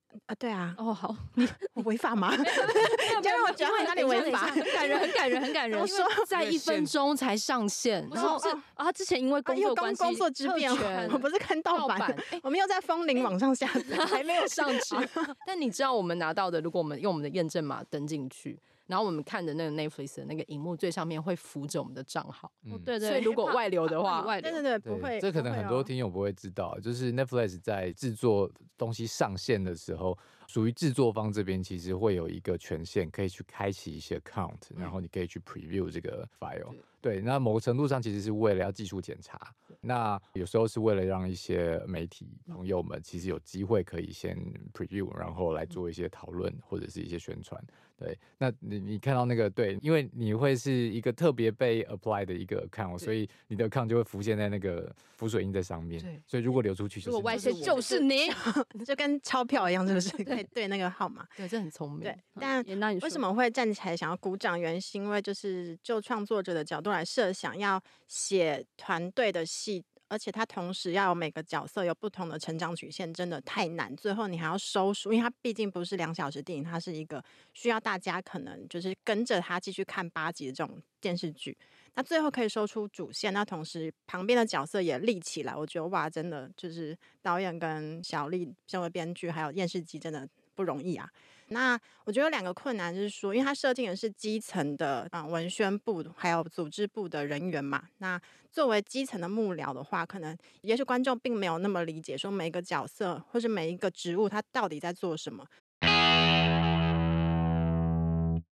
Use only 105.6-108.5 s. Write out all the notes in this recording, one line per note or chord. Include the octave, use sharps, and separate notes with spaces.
E2 G#4